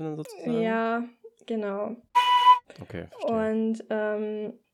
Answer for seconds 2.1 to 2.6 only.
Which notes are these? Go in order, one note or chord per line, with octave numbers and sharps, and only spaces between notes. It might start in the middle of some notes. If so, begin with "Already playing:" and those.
B5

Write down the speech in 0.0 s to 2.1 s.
dann sozusagen? Ja, genau.